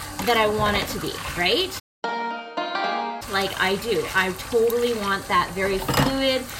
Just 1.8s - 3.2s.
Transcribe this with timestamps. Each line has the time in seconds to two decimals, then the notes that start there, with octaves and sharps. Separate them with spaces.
2.04 A#3 A#4
2.30 D#4
2.57 D#4 F4
2.75 G4
2.84 A#3 G#4